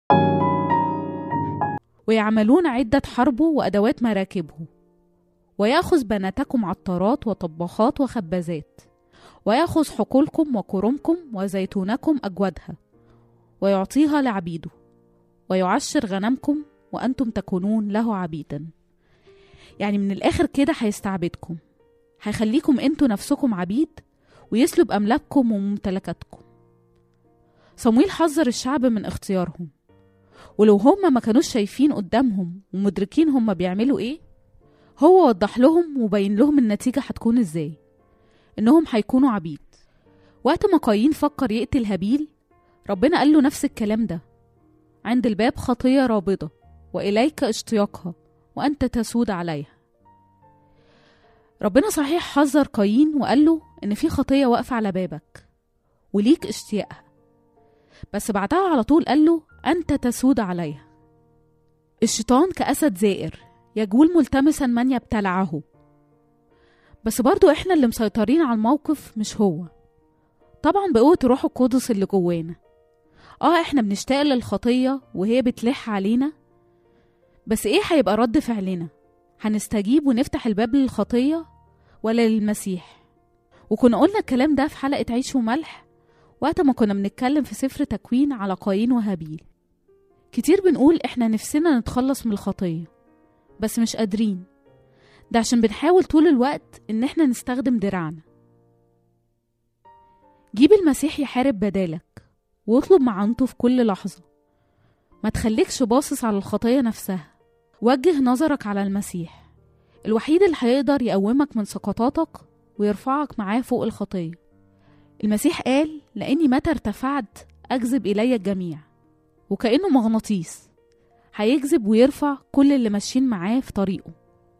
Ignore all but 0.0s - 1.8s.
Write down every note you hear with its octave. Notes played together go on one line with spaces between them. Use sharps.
G2 D#3 F#3 A#3 C#4 G#5
B5
A#5
A1 G2 D3 G3 A#5
G#5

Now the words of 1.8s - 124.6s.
ويعملون عدة حربه وأدوات مراكبه ويأخذ بناتكم عطارات وطباخات وخبازات ويأخذ حقولكم وكرمكم وزيتونكم اجودها ويعطيها لعبيده ويعشر غنمكم وأنتم تكونون له عبيدا. يعني من الآخر كده هيستعبدكم هيخليكم أنتوا نفسكم عبيد ويسلب أملاككم وممتلكاتكم. صمويل حذر الشعب من اختيارهم. ولو هما ما كانوش شايفين قدامهم ومدركين هما بيعملوا إيه هو وضح لهم وبين لهم النتيجة هتكون إزاي. إنهم هيكونوا عبيد. وقت ما قايين فكر يقتل هابيل ربنا قال له نفس الكلام ده. عند الباب خطية رابضة وإليك اشتياقها وأنت تسود عليها. ربنا صحيح حذر قايين وقال له إن في خطية واقفة على بابك وليك اشتياقها. بس بعدها على طول قال له أنت تسود عليها. الشيطان كأسد زائر يجول ملتمسا من يبتلعه. بس برضو إحنا اللي مسيطرين على الموقف مش هو. طبعا بقوة روح القدس اللي جوانا. آه إحنا بنشتاق للخطية وهي بتلح علينا. بس إيه هيبقى رد فعلنا؟ هنستجيب ونفتح الباب للخطية ولا للمسيح؟ وكنا قلنا الكلام ده في حلقة عيش وملح. وقت ما كنا بنتكلم في سفر تكوين على قايين وهابيل. كتير بنقول إحنا نفسنا نتخلص من الخطية بس مش قادرين. ده عشان بنحاول طول الوقت إن إحنا نستخدم دراعنا. جيب المسيح يحارب بدالك واطلب معونته في كل لحظة. ما تخليكش باصص على الخطية نفسها. وجه نظرك على المسيح. الوحيد اللي هيقدر يقومك من سقطاتك ويرفعك معاه فوق الخطية. المسيح قال لأني متى ارتفعت أجذب إلي الجميع. وكأنه مغناطيس هيجذب ويرفع كل اللي ماشيين معاه في طريقه.